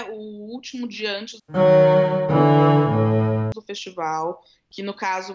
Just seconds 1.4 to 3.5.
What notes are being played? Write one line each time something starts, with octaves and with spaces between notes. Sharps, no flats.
D#3 F#3
D3 E3
A2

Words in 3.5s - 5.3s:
do festival, que no caso